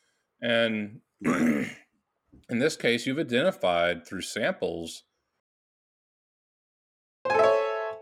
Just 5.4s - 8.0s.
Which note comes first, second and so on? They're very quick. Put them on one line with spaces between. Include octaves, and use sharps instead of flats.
C5 G#5 A4 E5 C#5